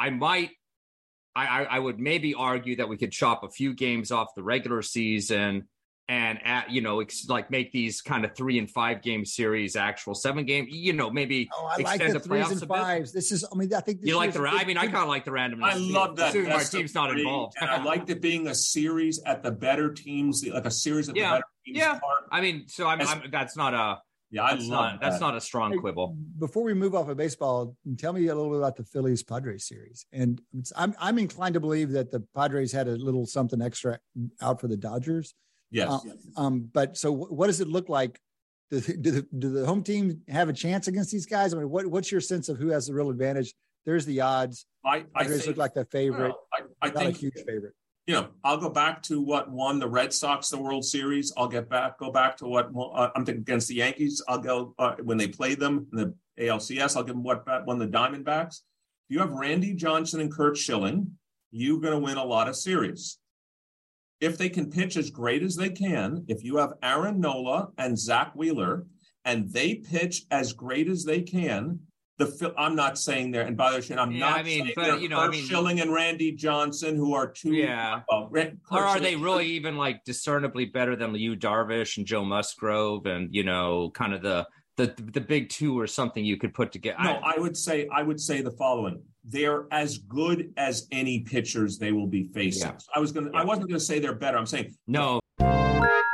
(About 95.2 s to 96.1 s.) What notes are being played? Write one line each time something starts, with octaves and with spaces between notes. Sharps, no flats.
C2 D3 C5 F5
G#4 A#4 A#5 F6 G#6